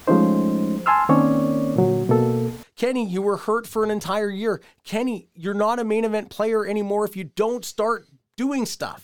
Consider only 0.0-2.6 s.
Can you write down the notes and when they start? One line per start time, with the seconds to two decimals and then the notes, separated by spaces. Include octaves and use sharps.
0.08 F3 G#3 A3 C#4 D#4 C5
0.86 G#5 A5 C6 E6 F6
1.09 D#3 A#3 C4 C#4 C#5 D5
1.76 A#2 D3 F#3
2.09 B2 A#3 A4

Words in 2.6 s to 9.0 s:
Kenny, you were hurt for an entire year. Kenny, you're not a main event player anymore if you don't start doing stuff.